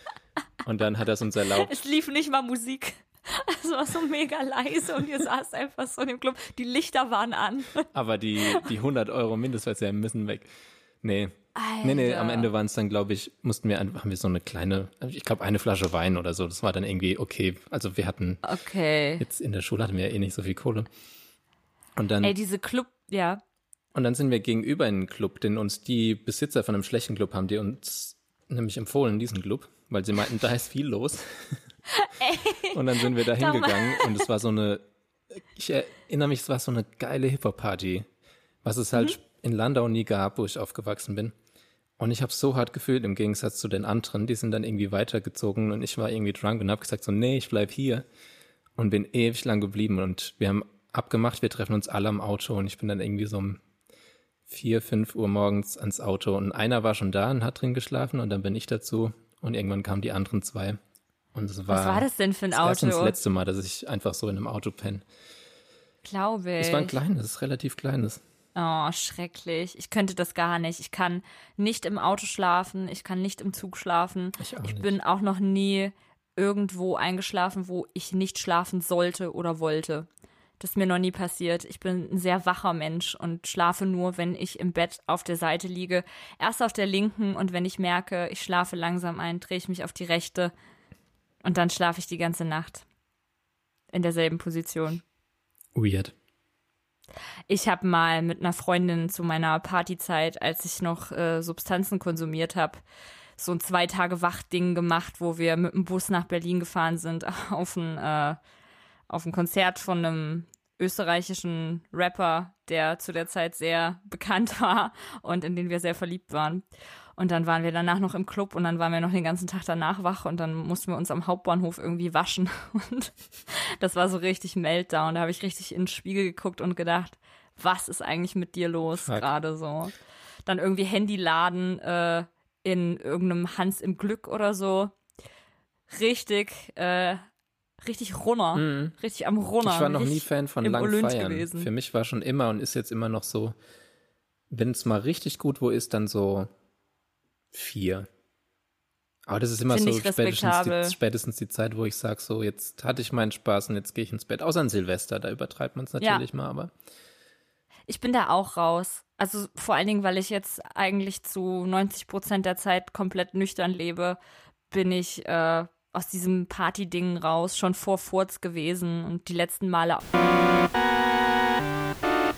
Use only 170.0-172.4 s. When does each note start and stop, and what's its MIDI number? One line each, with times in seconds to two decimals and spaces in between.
170.14 170.66 53
170.14 170.66 54
170.14 170.66 59
170.14 170.66 61
170.14 170.66 65
170.14 170.66 74
170.74 171.59 58
170.74 171.59 59
170.74 171.59 66
170.74 171.59 78
170.74 171.59 80
170.74 171.59 82
171.59 171.92 50
171.59 171.92 67
172.03 172.31 62
172.03 172.31 63
172.03 172.31 65
172.03 172.31 66
172.03 172.31 69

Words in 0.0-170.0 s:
Und dann hat er es uns erlaubt. Es lief nicht mal Musik. Es war so mega leise und ihr saßt einfach so in dem Club. Die Lichter waren an. Aber die, die 100 Euro Mindestverzehr müssen weg. Nee. Alter. Nee, nee, am Ende waren es dann, glaube ich, mussten wir, haben wir so eine kleine, ich glaube, eine Flasche Wein oder so. Das war dann irgendwie okay. Also wir hatten, okay. jetzt in der Schule hatten wir ja eh nicht so viel Kohle. Und dann. Ey, diese Club, ja. Und dann sind wir gegenüber in einen Club, den uns die Besitzer von einem schlechten Club haben, die uns nämlich empfohlen, diesen Club, weil sie meinten, da ist viel los. Ey, und dann sind wir da hingegangen und es war so eine, ich erinnere mich, es war so eine geile Hip-Hop-Party. Was es halt mhm in Landau nie gab, wo ich aufgewachsen bin. Und ich habe so hart gefühlt im Gegensatz zu den anderen. Die sind dann irgendwie weitergezogen und ich war irgendwie drunk und habe gesagt so, nee, ich bleib hier. Und bin ewig lang geblieben und wir haben abgemacht, wir treffen uns alle am Auto und ich bin dann irgendwie so um vier, fünf Uhr morgens ans Auto und einer war schon da und hat drin geschlafen und dann bin ich dazu und irgendwann kamen die anderen zwei. Und es war, Was war das denn für ein Auto? Das war das letzte Mal, dass ich einfach so in einem Auto penne. Glaube ich. Es war ein kleines, relativ kleines. Oh, schrecklich. Ich könnte das gar nicht. Ich kann nicht im Auto schlafen, ich kann nicht im Zug schlafen. Ich, ich bin auch noch nie irgendwo eingeschlafen, wo ich nicht schlafen sollte oder wollte. Das ist mir noch nie passiert. Ich bin ein sehr wacher Mensch und schlafe nur, wenn ich im Bett auf der Seite liege. Erst auf der linken und wenn ich merke, ich schlafe langsam ein, drehe ich mich auf die rechte und dann schlafe ich die ganze Nacht. In derselben Position. Weird. Ich habe mal mit einer Freundin zu meiner Partyzeit, als ich noch äh, Substanzen konsumiert habe, so ein zwei Tage Wachding gemacht, wo wir mit dem Bus nach Berlin gefahren sind auf ein äh, auf ein Konzert von einem österreichischen Rapper, der zu der Zeit sehr bekannt war und in den wir sehr verliebt waren. Und dann waren wir danach noch im Club und dann waren wir noch den ganzen Tag danach wach und dann mussten wir uns am Hauptbahnhof irgendwie waschen. Und das war so richtig Meltdown. Da habe ich richtig in den Spiegel geguckt und gedacht, was ist eigentlich mit dir los gerade so? Dann irgendwie Handy laden äh, in irgendeinem Hans im Glück oder so. Richtig, äh, richtig runter, mhm. richtig am runter. Ich war noch nie Fan von langen Feiern. Gewesen. Für mich war schon immer und ist jetzt immer noch so, wenn es mal richtig gut wo ist, dann so vier. Aber das ist immer Find so spätestens die, spätestens die Zeit, wo ich sage, so jetzt hatte ich meinen Spaß und jetzt gehe ich ins Bett. Außer an Silvester, da übertreibt man es natürlich ja. mal, aber. Ich bin da auch raus. Also vor allen Dingen, weil ich jetzt eigentlich zu 90 Prozent der Zeit komplett nüchtern lebe, bin ich äh, aus diesem Party-Ding raus, schon vor Furz gewesen und die letzten Male